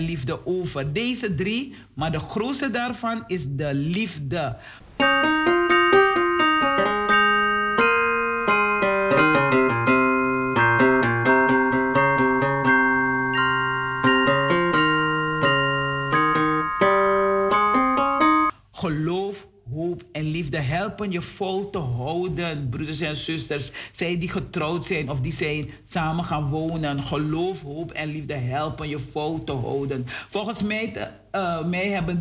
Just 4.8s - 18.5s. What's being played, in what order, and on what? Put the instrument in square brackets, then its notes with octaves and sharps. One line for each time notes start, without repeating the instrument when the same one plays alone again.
[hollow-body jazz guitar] C#4 [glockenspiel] D#6 G6 A#6 C#7 F7
[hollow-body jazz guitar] D#4
F4
[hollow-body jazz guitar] F4 [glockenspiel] D#6 G6 A#6 C#7 F7
[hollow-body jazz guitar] G4
F4
[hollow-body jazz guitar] D#4 [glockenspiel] D#6 G6 A#6 C#7 F7
[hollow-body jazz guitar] C#4
G3
G#3
[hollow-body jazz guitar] G#3 [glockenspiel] D#6 G6 A#6 C#7 F7
[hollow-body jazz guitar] A#3 [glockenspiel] C6 F6 C7 D#7
[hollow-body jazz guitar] G#3 [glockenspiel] C6 F6 C7 D#7
[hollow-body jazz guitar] G3
C#3
[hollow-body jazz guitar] D#3 [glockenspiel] C6 F6 C7 D#7
[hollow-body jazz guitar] C#3
C3
A#2
[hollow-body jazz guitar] C3 [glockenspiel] C6 F6 C7 D#7
[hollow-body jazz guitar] A#2 [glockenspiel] A#5 C#6 G6 C7
[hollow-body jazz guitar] C3
A#2
[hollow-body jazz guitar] C3 [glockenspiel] A#5 C#6 G6 C7
[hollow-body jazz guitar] C3
C3
[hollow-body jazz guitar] C#3 [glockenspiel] A#5 C#6 G6 C7
[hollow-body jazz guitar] C3
C#3
[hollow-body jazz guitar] C3 [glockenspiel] A#5 C#6 G6 C7
[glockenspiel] C6 F6 A#6 F7
[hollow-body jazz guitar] C3 [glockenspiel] C6 F6 A#6 F7
[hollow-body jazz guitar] C#3
F3
[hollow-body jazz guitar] D#3 [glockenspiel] C6 F6 A#6 F7
[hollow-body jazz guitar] C#3 [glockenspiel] C6 F6 A#6 F7
[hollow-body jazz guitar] D#3 [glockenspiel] C6 D#6 G#6 C#7
[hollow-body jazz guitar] D#3
[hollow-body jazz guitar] G3 [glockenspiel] C6 D#6 G#6 C#7
[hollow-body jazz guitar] G#3 [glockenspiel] C6 D#6 G#6 C#7
[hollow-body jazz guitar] C4
C#4
[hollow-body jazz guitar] D#4 [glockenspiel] C6 D#6 G#6 C#7